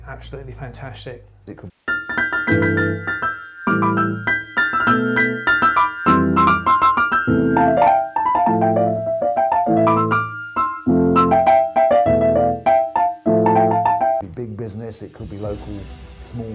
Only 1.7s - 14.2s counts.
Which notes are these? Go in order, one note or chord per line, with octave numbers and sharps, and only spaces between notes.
F6 A6
A6
G6 B6
F6 A6
G2 E3 A3 G6 B6
G6 B6
F6 A6
F6 A6
E6 G6
A2 E3 G3 D6 F6
B5 D6
E6 G6
G6 B6
F6 A6
E6
F6
B2 A3 E6 G6
G6 B6
F6 A6
E6 G6
B5 D6
F2 E3 G3 C6 E6
C6 E6
D6 F6
C6 E6
C6 E6
D6 F6
E6 G6
E2 C3 E3 A3
F5 A5
E5
D5 F5
A5
E5 G5
A5
B5
F5 A5
A2 F3 A3 F5 A5
E5 G5
D5 F5
E5
E5
E5
D5 F5
E5 G5
F5 A5
A2 E3 A3 D5 F5
E5
B5 D6
C6 E6
D6 F6
C6 E6
F2 C3 F3 A3
C6 E6
E5 G5
E5 G5
E5 G5
D5 F5
E2 B2 A3 E5
E5
D5 F5
E5 G5
F5 A5
A2 F3 A3 E5
A5
E5 G5
F5 A5
F5 A5
E5 G5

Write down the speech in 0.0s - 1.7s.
absolutely fantastic. It could